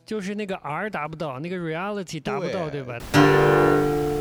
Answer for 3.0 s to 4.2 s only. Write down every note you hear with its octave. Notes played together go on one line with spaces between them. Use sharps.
G2 A#2 D3 F4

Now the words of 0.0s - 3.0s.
就是那个 R 达不到，那个 reality 达不到，对吧？